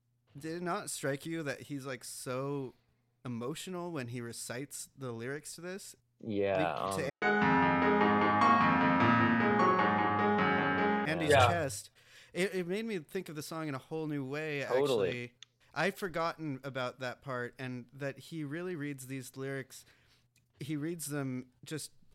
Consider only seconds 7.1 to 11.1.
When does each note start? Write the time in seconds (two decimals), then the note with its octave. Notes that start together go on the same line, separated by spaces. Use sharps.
7.22 G#3 F#5
7.42 F2
7.62 F2
7.82 G#3
8.01 G#2
8.21 G#2
8.41 A#3 C#6
8.60 F2
8.81 F2
9.00 A#2
9.20 A#2
9.40 G#3
9.59 F#3 C#6
9.79 G#2
9.98 G#2
10.19 G#3
10.38 F#2
10.58 F#2
10.78 G#3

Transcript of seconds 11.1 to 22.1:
Andy's Yeah. chest. It, it made me think of the song in a whole new way. Totally. Actually, I'd forgotten about that part, and that he really reads these lyrics. He reads them just.